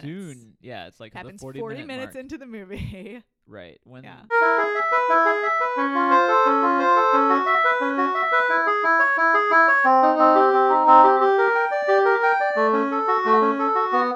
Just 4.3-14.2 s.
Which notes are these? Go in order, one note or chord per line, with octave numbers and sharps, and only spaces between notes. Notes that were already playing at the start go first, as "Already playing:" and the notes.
Already playing: A#4
E4
G#4
E5
B4
E4
G#4
E5
B4
C#4
F4
C5
A4
C#4
F4
C5
A4
C#4
F#4
E5
B4
C#4
F#4
E5
B4
E4
G#4
E4
C#5
E4
G#4
E4
C#5
C4
D#4
C4
G4
C4
D#4
C4
G4
G4
A#4
G5
D5
G4
A#4
G5
D5
A3
C#4
A4
F#4
A3
C#4
A4
F#4
B3